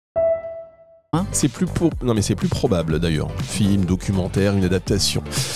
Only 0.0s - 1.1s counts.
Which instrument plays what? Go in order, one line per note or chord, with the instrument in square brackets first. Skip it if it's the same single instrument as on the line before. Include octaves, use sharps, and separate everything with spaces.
[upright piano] E5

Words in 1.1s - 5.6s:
Hein. C'est plus pour... non mais c'est plus probable d'ailleurs. Film, documentaire, une adaptation.